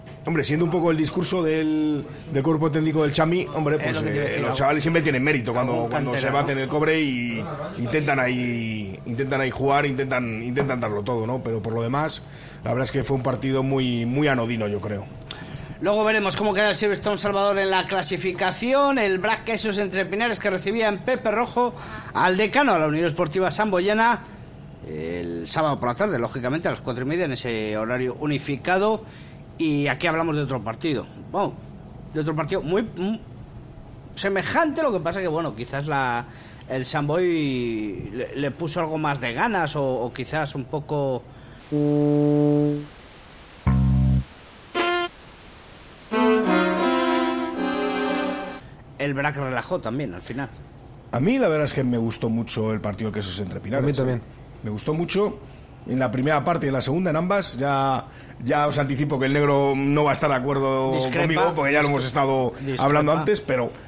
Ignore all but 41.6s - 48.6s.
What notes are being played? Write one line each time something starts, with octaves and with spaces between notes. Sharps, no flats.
D3
C2
F4
A3 B3
F#3 D#4 F4
C4 E4 F4
F#3 C4 D4 G#4 G5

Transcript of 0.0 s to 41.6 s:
Hombre, siendo un poco el discurso del, del cuerpo técnico del Chami, hombre, Es pues eh, los chavales siempre tienen mérito cuando, cuando se baten el cobre y intentan ahí, intentan ahí jugar, intentan, intentan darlo todo, ¿no? Pero por lo demás, la verdad es que fue un partido muy, muy anodino, yo creo. Luego veremos cómo queda el Silverstone Salvador en la clasificación. El Black Quesos entre Pinares que recibía en Pepe Rojo al decano, a la Unión Esportiva Samboyana, el sábado por la tarde, lógicamente, a las cuatro y media, en ese horario unificado. Y aquí hablamos de otro partido. Bueno, de otro partido muy, muy semejante, lo que pasa que, bueno, quizás la, el Samboy le, puso algo más de ganas o, o quizás un poco